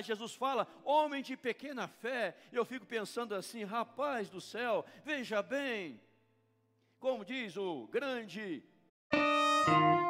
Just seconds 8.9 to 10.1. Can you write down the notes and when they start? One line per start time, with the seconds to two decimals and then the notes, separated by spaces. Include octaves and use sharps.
9.13 D4 D#5
9.67 D#3 F4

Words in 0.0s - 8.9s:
Jesus fala, homem de pequena fé. Eu fico pensando assim, rapaz do céu, veja bem, como diz o grande